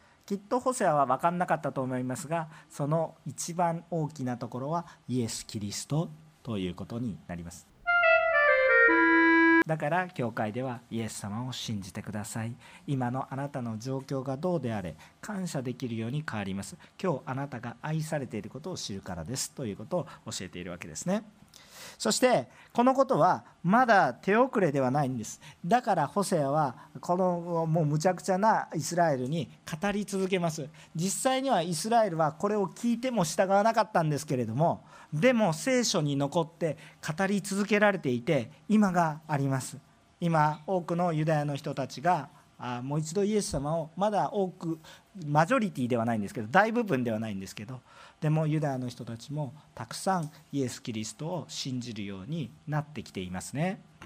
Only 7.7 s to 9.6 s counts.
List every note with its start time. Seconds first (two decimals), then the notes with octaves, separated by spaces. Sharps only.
7.87 F5
8.03 E5
8.33 D5
8.48 C5
8.69 A#4
8.88 E4